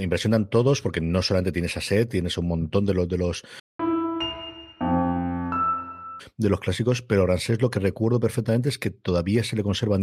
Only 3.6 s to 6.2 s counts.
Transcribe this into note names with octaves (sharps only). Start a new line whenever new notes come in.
E4
F7
F2
E6